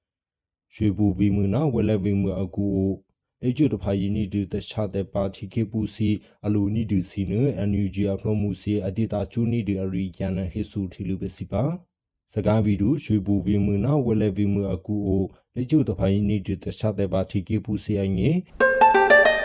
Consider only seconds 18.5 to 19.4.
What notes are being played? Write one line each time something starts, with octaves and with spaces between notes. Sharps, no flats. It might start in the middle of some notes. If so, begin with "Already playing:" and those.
C5
A5
G4
D5
D#5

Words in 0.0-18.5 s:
ဘူဗီမူနာဝဲလက်ဗီမူအကူလေကျုတဖာယင်းနီဒတခြားတဲ့ပါတီကေပူစီအလူနီဒစီနအန်ယူဂျီအဖလိုမှုစီအတိတာချူနီဒီအရီကျန်ဟေဆူထီလူပဲစီပါစကားဗီဒူရွှေဘူဗီမူနာဝဲလေဗီမူအကူအိုလေကျုတဖာယင်းနီဒတခြားတဲ့ပါတီကေပူစီအငေ